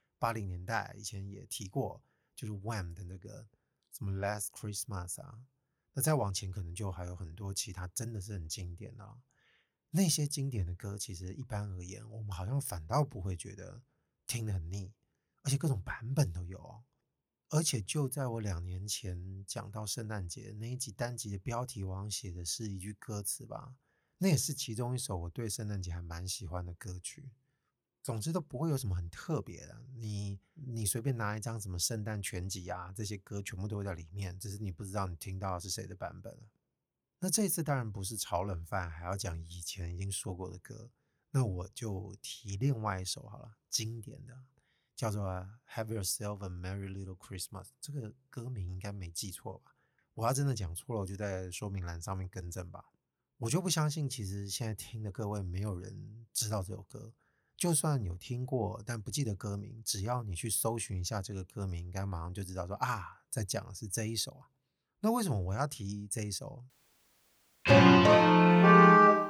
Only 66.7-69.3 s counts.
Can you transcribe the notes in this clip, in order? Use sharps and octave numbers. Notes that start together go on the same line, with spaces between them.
F#2 B2 F3 C#4 C5
A3 D#4
G#3 G4